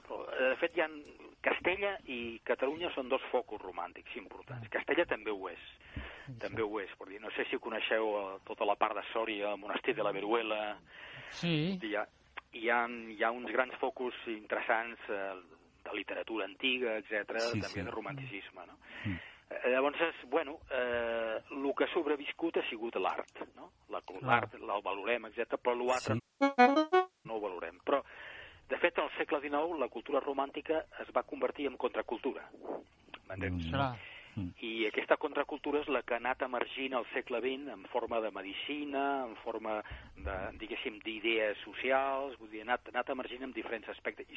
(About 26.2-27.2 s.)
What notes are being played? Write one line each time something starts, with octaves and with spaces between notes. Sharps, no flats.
C#4
B3
C#4
D#4
F#4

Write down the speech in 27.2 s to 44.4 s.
no ho valorem. Però, de fet, al segle XIX la cultura romàntica es va convertir en contracultura. M'entens? Mm. Clar. I aquesta contracultura és la que ha anat emergint al segle XX en forma de medicina, en forma de, diguéssim, d'idees socials, vull dir, ha anat, ha anat emergint en diferents aspectes, i